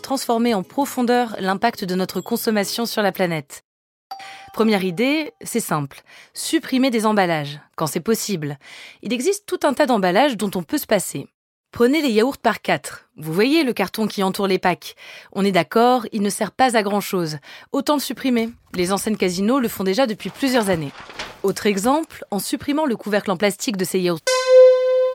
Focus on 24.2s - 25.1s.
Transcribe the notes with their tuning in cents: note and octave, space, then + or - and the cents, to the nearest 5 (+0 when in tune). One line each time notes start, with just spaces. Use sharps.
C5 -40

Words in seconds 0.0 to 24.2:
transformer en profondeur l'impact de notre consommation sur la planète. Première idée, c'est simple. Supprimer des emballages, quand c'est possible. Il existe tout un tas d'emballages dont on peut se passer. Prenez les yaourts par quatre. Vous voyez le carton qui entoure les packs. On est d'accord, il ne sert pas à grand chose. Autant le supprimer. Les enseignes Casino le font déjà depuis plusieurs années. Autre exemple, en supprimant le couvercle en plastique de ces yaourts